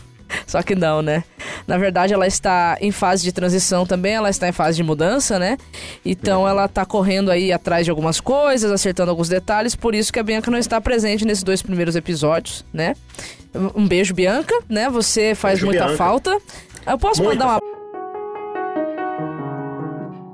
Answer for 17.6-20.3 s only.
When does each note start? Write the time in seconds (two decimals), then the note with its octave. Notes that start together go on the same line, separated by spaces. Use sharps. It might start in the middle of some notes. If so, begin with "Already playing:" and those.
Already playing: G#4
17.73 G#4
17.94 F#4
18.14 G#4
18.35 G#4
18.55 F#4
18.76 D#4
18.98 F#4
19.18 D#3
19.38 C#3
19.58 C#3
19.79 D#3
20.00 F#3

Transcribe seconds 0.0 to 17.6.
Só que não, né? Na verdade, ela está em fase de transição também, ela está em fase de mudança, né? Então, ela está correndo aí atrás de algumas coisas, acertando alguns detalhes, por isso que a Bianca não está presente nesses dois primeiros episódios, né? Um beijo, Bianca, né? Você faz beijo, muita Bianca. falta. Eu posso Muita mandar um falta.